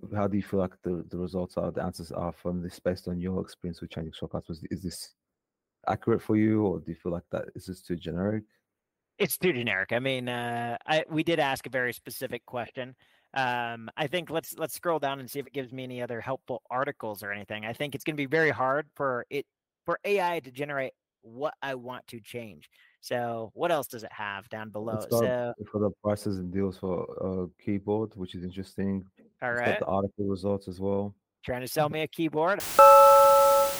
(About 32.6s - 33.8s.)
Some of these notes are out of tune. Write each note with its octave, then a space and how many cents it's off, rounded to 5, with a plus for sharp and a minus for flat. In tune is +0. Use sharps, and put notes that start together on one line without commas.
C#5 +0 A5 -35 E6 +0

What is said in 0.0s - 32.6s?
How do you feel like the, the results are, the answers are from this based on your experience with changing shortcuts? Was is this accurate for you, or do you feel like that is this too generic? It's too generic. I mean, uh, I we did ask a very specific question. Um, I think let's let's scroll down and see if it gives me any other helpful articles or anything. I think it's going to be very hard for it for AI to generate what I want to change. So what else does it have down below? So for the prices and deals for uh, keyboard, which is interesting. All right. got the article results as well. Trying to sell me a keyboard.